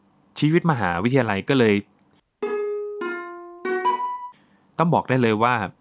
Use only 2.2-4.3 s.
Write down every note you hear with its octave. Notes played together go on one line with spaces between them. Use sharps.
G#4
F4
F#4
B5